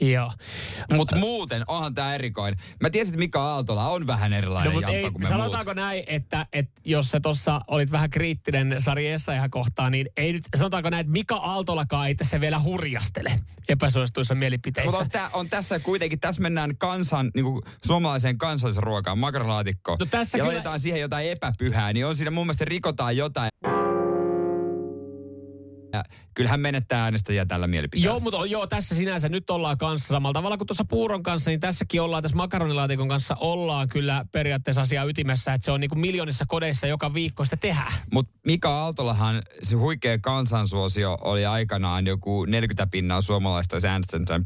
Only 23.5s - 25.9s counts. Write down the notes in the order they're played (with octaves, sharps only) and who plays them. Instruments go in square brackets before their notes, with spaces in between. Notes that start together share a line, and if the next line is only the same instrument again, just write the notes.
[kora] G2 C#3 G4 [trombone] F3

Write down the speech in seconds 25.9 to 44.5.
ja kyllähän menettää äänestäjiä tällä mielipiteellä. Joo, mutta joo, tässä sinänsä nyt ollaan kanssa samalla tavalla kuin tuossa puuron kanssa, niin tässäkin ollaan, tässä makaronilaatikon kanssa ollaan kyllä periaatteessa asia ytimessä, että se on niin kuin miljoonissa kodeissa joka viikko sitä tehdään. Mutta Mika Aaltolahan, se huikea kansansuosio oli aikanaan joku 40 pinnaa suomalaista olisi äänestänyt